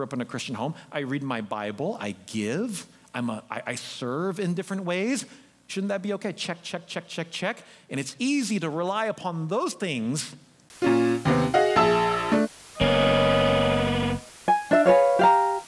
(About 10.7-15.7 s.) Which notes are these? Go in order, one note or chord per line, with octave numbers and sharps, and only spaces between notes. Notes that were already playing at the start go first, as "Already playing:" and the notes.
A#2 C#4 F4
D#2 C3 B3 C4
F#4 G#4 D#5 F5 F#5
A#1 G#4 E5 A5 E6
A3 D4
F#1 A#3 B3 C#4 D#5
G#5
D4 E5
G#4 B4 C#5 F5
G4 F5 A#5